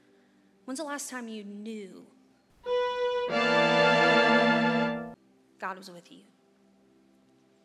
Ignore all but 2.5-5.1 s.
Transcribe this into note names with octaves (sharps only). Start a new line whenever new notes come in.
B4
E3 A#3 B3 D5 F5 A5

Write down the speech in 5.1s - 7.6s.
God was with you?